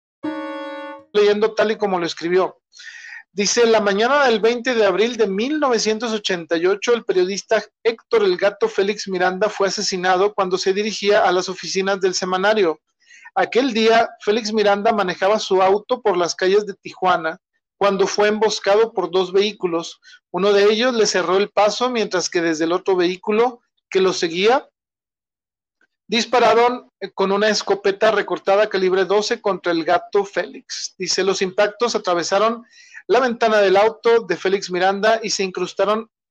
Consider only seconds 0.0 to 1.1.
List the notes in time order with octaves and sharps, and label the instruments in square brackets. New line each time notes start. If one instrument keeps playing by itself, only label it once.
[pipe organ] D4 [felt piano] D#4 [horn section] C#5